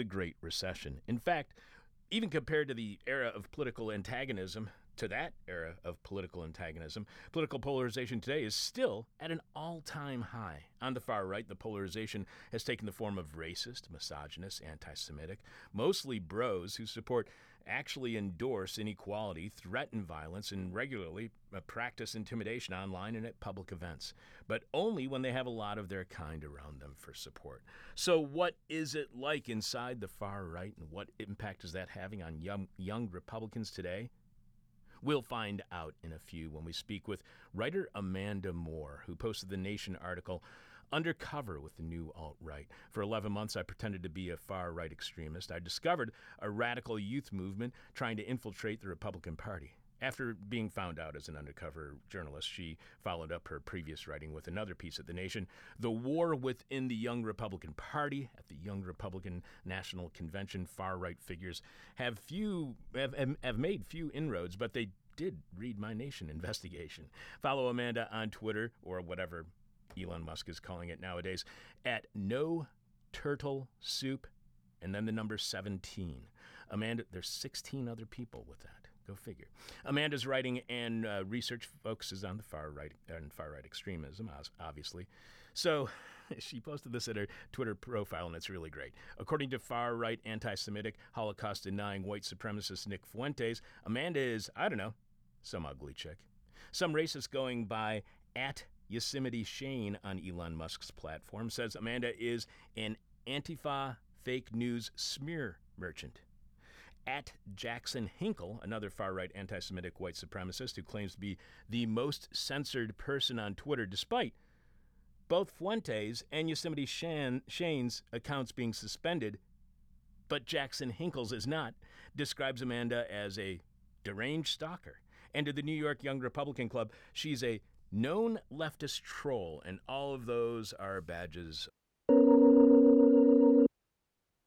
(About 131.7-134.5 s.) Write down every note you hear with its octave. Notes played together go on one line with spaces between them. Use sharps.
B3 C#4 A#4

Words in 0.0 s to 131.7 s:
Great Recession. In fact, even compared to the era of political antagonism, to that era of political antagonism, political polarization today is still at an all time high. On the far right, the polarization has taken the form of racist, misogynist, anti Semitic, mostly bros who support, actually endorse inequality, threaten violence, and regularly uh, practice intimidation online and at public events, but only when they have a lot of their kind around them for support. So, what is it like inside the far right, and what impact is that having on young, young Republicans today? We'll find out in a few when we speak with writer Amanda Moore, who posted the Nation article Undercover with the New Alt Right. For 11 months, I pretended to be a far right extremist. I discovered a radical youth movement trying to infiltrate the Republican Party. After being found out as an undercover journalist, she followed up her previous writing with another piece at The Nation The War Within the Young Republican Party. At the Young Republican National Convention, far right figures have few have, have made few inroads, but they did read my Nation investigation. Follow Amanda on Twitter or whatever Elon Musk is calling it nowadays at No Turtle Soup and then the number 17. Amanda, there's 16 other people with that. Go figure. Amanda's writing and uh, research focuses on the far right and far right extremism, obviously. So she posted this at her Twitter profile, and it's really great. According to far right anti Semitic, Holocaust denying white supremacist Nick Fuentes, Amanda is, I don't know, some ugly chick. Some racist going by at Yosemite Shane on Elon Musk's platform says Amanda is an Antifa fake news smear merchant at Jackson Hinkle, another far right anti Semitic white supremacist who claims to be the most censored person on Twitter, despite both Fuentes and Yosemite Shan- Shane's accounts being suspended. But Jackson Hinkle's is not, describes Amanda as a deranged stalker. And to the New York Young Republican Club, she's a known leftist troll, and all of those are badges